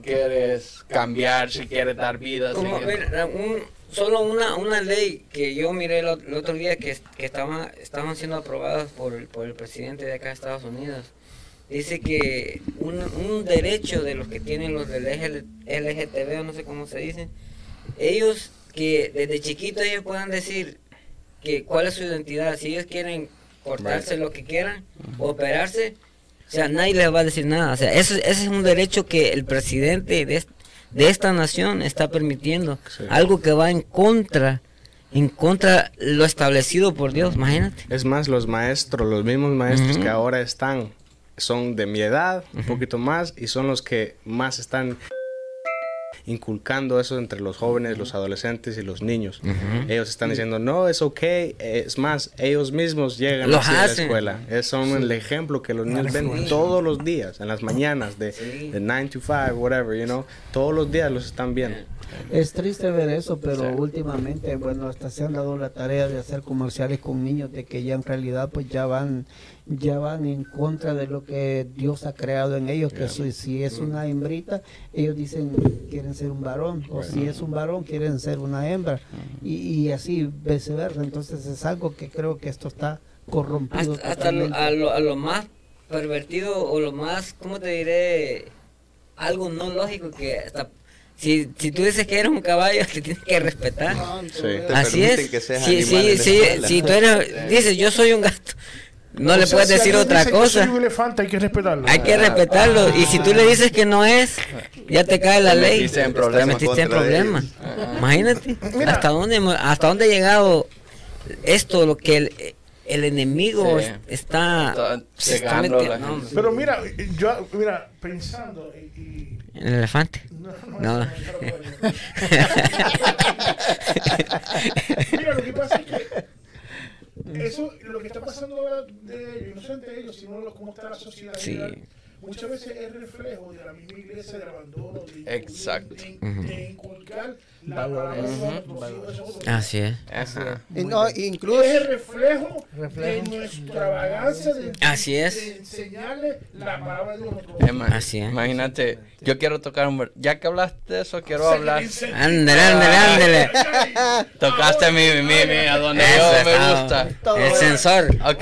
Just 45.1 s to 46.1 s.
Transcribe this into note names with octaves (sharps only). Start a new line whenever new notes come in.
C5
E5 E6 C7 D7 E7
E5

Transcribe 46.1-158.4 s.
inculcando eso entre los jóvenes, los adolescentes y los niños. Ellos están diciendo, no, es ok, es más, ellos mismos llegan Los a la escuela. Es son el ejemplo que los niños ven todos los días, en las mañanas, de, Sí. de 9 to 5, whatever, you know, todos los días los están viendo. Es triste ver eso, pero Sí. últimamente, bueno, hasta se han dado la tarea de hacer comerciales con niños de que ya en realidad pues ya van ya van en contra de lo que Dios ha creado en ellos, que si, si es una hembrita, ellos dicen quieren ser un varón, o si es un varón quieren ser una hembra, y, y así viceversa. Entonces es algo que creo que esto está corrompido. Hasta, hasta lo, a, lo, a lo más pervertido o lo más, ¿cómo te diré? Algo no lógico que hasta... Si, si tú dices que eres un caballo, te tienes que respetar. Sí. Te Así permiten es. que seas Sí, animal sí, en la sí, escuela. si tú eres, dices yo soy un gato, no O le sea, puedes si decir otra dice, "Yo cosa. soy un elefante, hay que respetarlo. Hay que respetarlo. Y si tú le dices que no es, ya te cae la Te ley. metiste en Te problemas metiste en problemas. Imagínate. Mira. ¿Hasta dónde, hemos- hasta dónde ha llegado esto, lo que el, el enemigo Sí. está, Está se está metiendo-. Pero mira, yo, mira, pensando y... y- El elefante. no, no, No. no, Mira, lo que pasa es que eso, lo que está pasando ahora de ellos, no solamente de ellos, sino lo, cómo está la sociedad. Muchas veces es reflejo de la misma iglesia del abandono, de, Exacto. de, Ujú. de inculcar la palabra de a nosotros. Así es. Ajá. Y no, incluso es el reflejo, Reflejo. de nuestra extravagancia de, Así es. de enseñarle la palabra de Dios Así es. Imagínate, yo quiero tocar un... ver- Ya que hablaste de eso, quiero hablar... Ándale, ándale, ándale. Tocaste mi, mi, mi, a donde Eso, yo me gusta. El sensor. Ok.